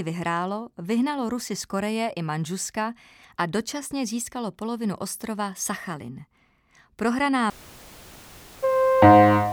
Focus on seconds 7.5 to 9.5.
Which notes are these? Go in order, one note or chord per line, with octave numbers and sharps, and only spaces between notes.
C5
G#2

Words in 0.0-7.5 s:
vyhrálo, vyhnalo Rusy z Koreje i Manžuska a dočasně získalo polovinu ostrova Sachalin– Prohraná